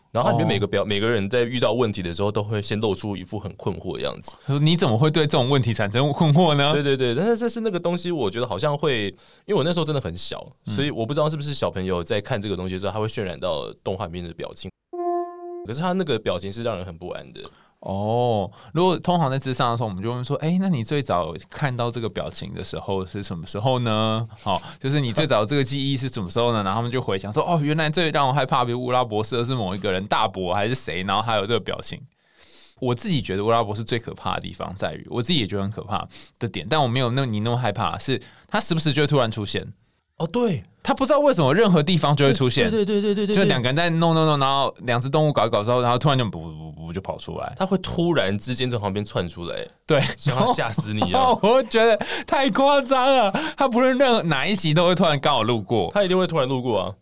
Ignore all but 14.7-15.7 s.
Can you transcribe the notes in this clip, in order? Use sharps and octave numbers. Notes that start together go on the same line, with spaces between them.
F4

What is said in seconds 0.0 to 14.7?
然后他里面每个表每个人在遇到问题的时候，都会先露出一副很困惑的样子。他说你怎么会对这种问题产生困惑呢？对对对，但是这是那个东西，我觉得好像会，因为我那时候真的很小，所以我不知道是不是小朋友在看这个东西的时候，他会渲染到动画里面的表情。